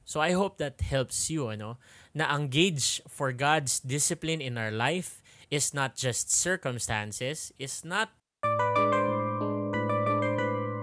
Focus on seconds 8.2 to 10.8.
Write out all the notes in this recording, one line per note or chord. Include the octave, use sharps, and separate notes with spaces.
A2 D5 D6
B4 B5
G#3 D4 D5 D6
C5 C6
A2
G#3 D4
A2 B4 B5
D5 D6
G#3 D4 D5 D6
C5 C6
A2 B4 B5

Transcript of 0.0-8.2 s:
So I hope that helps you ano na ang gauge for God's discipline in our life is not just circumstances, is not